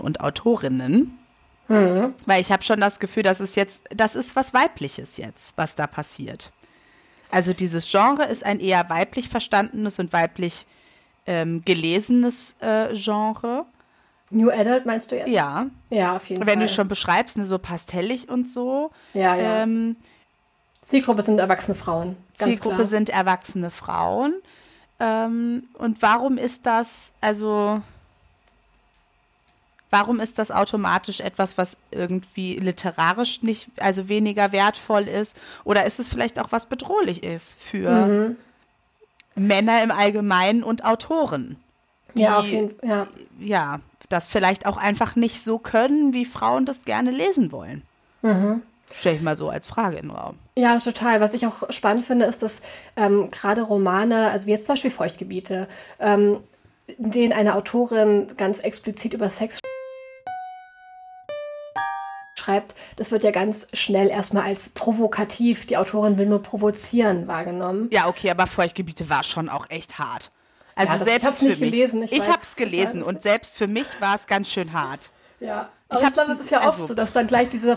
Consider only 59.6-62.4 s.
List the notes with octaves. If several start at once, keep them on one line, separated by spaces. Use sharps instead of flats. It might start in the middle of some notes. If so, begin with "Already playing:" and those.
C5
F#5
D5
G5 A#5 D6 G#6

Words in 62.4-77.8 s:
schreibt, das wird ja ganz schnell erstmal als provokativ, die Autorin will nur provozieren, wahrgenommen. Ja, okay, aber Feuchtgebiete war schon auch echt hart. Also Ja, das- selbst ich hab's für nicht mich. gelesen, ich Ich, hab's ich gelesen und selbst für mich war es ganz schön hart. Ja, Ich aber ich, hab's glaube, es ist ja oft also- so, dass dann gleich dieser